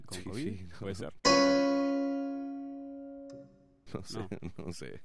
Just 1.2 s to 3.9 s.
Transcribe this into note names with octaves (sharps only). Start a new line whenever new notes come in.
C#4 F4 B4 C#5 G#5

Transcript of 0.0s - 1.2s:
Con COVID? puede ser.